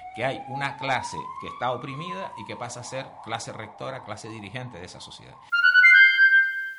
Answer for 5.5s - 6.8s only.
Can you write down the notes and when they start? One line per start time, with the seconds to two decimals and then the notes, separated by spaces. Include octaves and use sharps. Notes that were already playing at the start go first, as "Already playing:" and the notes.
5.52 F6
5.63 F#6
5.73 F#6
5.83 C7
5.93 G6